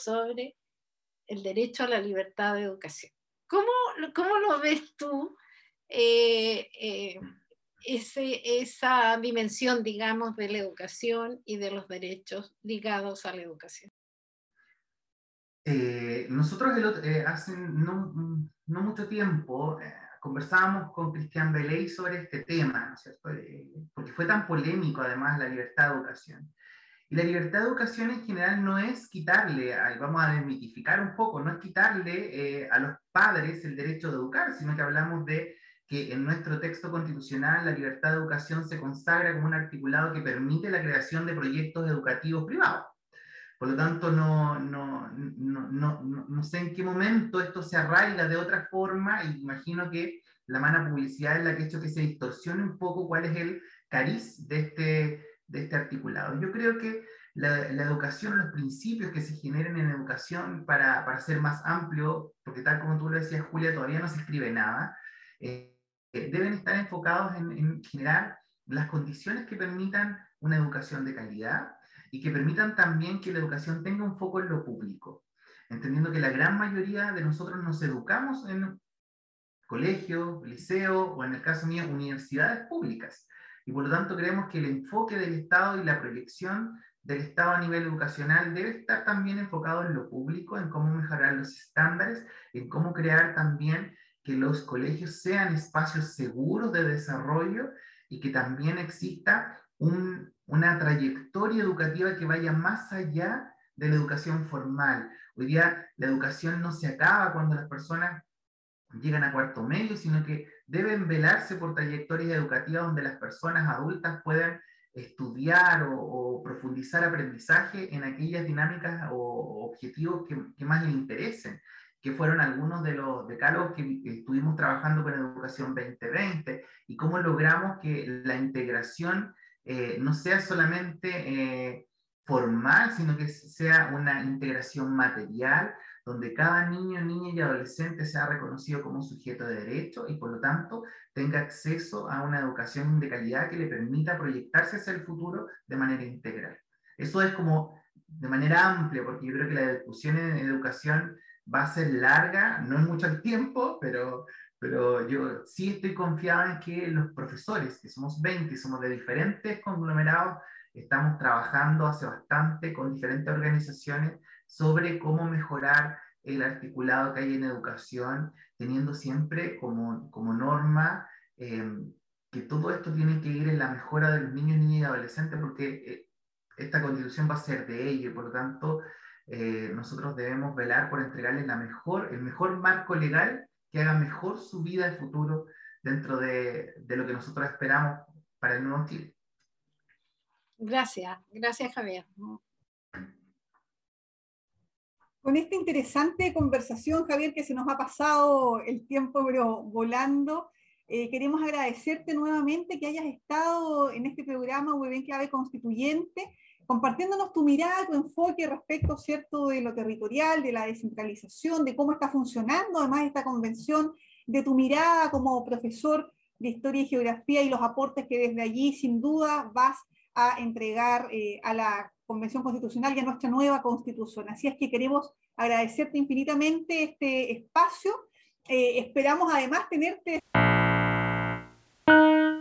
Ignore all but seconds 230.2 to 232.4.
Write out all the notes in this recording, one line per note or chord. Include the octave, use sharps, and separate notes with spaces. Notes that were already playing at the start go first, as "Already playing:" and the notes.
A#1
D#4 F#6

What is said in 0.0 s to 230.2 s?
sobre el derecho a la libertad de educación. ¿Cómo, cómo lo ves tú eh, eh, ese, esa dimensión, digamos, de la educación y de los derechos ligados a la educación? Eh, nosotros hace no, no, mucho tiempo conversábamos con Cristian Beley sobre este tema, ¿no es cierto? porque fue tan polémico además la libertad de educación. La libertad de educación en general no es quitarle, vamos a desmitificar un poco, no es quitarle eh, a los padres el derecho de educar, sino que hablamos de que en nuestro texto constitucional la libertad de educación se consagra como un articulado que permite la creación de proyectos educativos privados. Por lo tanto, no, no, no, no, sé en qué momento esto se arraiga de otra forma y imagino que la mala publicidad es la que ha hecho que se distorsione un poco cuál es el cariz de este, de este articulado. Yo creo que la, educación, los principios que se generen en educación para, para, ser más amplio, porque tal como tú lo decías, Julia, todavía no se escribe nada, eh, deben estar enfocados en, en generar las condiciones que permitan una educación de calidad y que permitan también que la educación tenga un foco en lo público, entendiendo que la gran mayoría de nosotros nos educamos en colegio, liceo o en el caso mío, universidades públicas. Y por lo tanto creemos que el enfoque del Estado y la proyección del Estado a nivel educacional debe estar también enfocado en lo público, en cómo mejorar los estándares, en cómo crear también que los colegios sean espacios seguros de desarrollo y que también exista una trayectoria educativa que vaya más allá de la educación formal. Hoy día la educación no se acaba cuando las personas llegan a cuarto medio, sino que deben velarse por trayectorias educativas donde las personas adultas puedan estudiar o, profundizar aprendizaje en aquellas dinámicas o objetivos que, más les interesen, que fueron algunos de los decálogos que, estuvimos trabajando con Educación 2020 y cómo logramos que la integración eh, no sea solamente eh, formal, sino que sea una integración material, donde cada niño, niña y adolescente sea reconocido como un sujeto de derecho y por lo tanto tenga acceso a una educación de calidad que le permita proyectarse hacia el futuro de manera integral. Eso es como de manera amplia, porque yo creo que la discusión en educación va a ser larga, no es mucho el tiempo, pero, pero yo sí estoy confiado en que los profesores, que somos 20 y somos de diferentes conglomerados, estamos trabajando hace bastante con diferentes organizaciones sobre cómo mejorar el articulado que hay en educación, teniendo siempre como, como norma eh, que todo esto tiene que ir en la mejora de los niños, niñas y adolescentes, porque eh, esta constitución va a ser de ellos y por lo tanto eh, nosotros debemos velar por entregarles la mejor, el mejor marco legal que haga mejor su vida de futuro dentro de, de lo que nosotros esperamos para el nuevo Chile. Gracias, gracias Javier. Con esta interesante conversación, Javier, que se nos ha pasado el tiempo pero volando, eh, queremos agradecerte nuevamente que hayas estado en este programa Web en Clave Constituyente compartiéndonos tu mirada, tu enfoque respecto, ¿cierto?, de lo territorial, de la descentralización, de cómo está funcionando además esta convención, de tu mirada como profesor de Historia y Geografía y los aportes que desde allí, sin duda, vas a entregar eh, a la Convención Constitucional y a nuestra nueva Constitución. Así es que queremos agradecerte infinitamente este espacio. Eh, esperamos además tenerte,